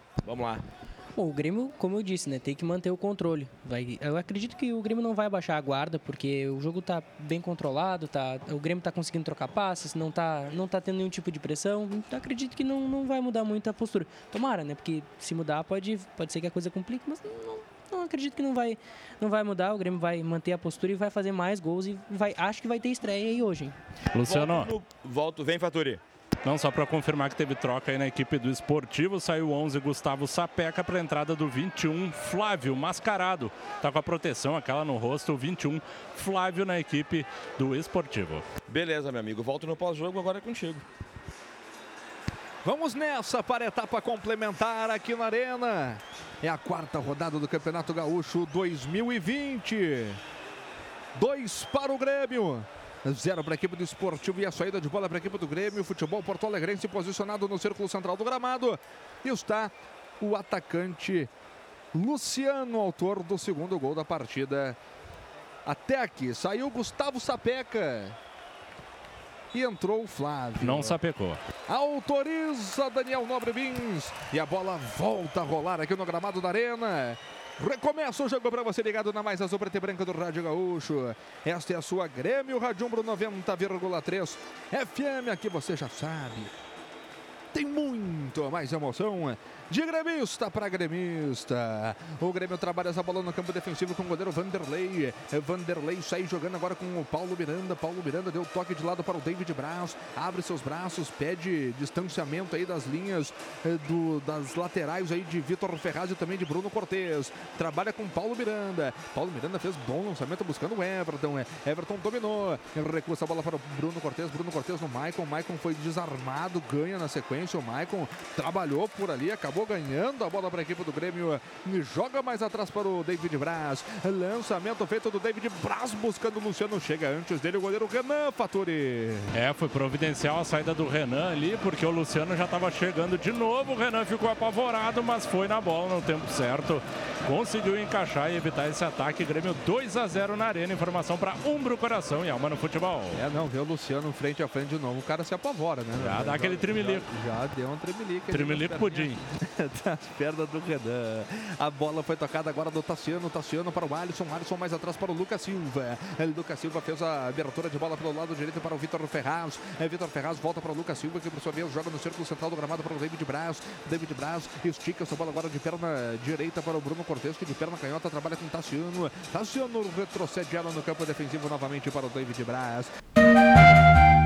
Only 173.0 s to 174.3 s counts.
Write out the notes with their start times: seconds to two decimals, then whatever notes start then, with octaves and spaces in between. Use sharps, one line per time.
173.16 A#3 D#5
173.36 G5
173.55 D#2 F5
173.75 F5
173.95 D#2 G5